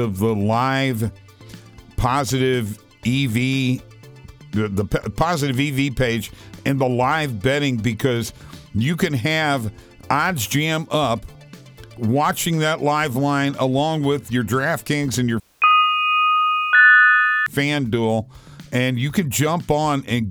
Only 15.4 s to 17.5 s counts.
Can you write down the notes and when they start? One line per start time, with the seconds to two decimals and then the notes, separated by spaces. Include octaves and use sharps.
15.62 D#6 D#7
16.73 F#6 A6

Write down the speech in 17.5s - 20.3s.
FanDuel and you can jump on and